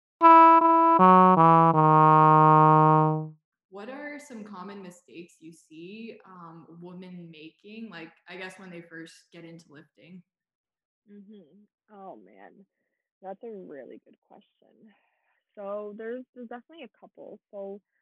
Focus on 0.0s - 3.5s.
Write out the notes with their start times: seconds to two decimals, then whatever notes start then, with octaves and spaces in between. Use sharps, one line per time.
0.22 E4
0.61 E4
0.99 F#3
1.37 E3
1.74 D#3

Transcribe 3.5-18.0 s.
what are some common mistakes you see um, women making? Like I guess when they first get into lifting. Mm-hmm. Oh man, that's a really good question. So there's there's definitely a couple. So